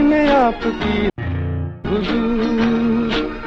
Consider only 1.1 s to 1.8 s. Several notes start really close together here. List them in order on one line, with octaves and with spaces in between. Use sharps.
A#2 F2 D#3 D3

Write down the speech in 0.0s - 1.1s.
में आपकी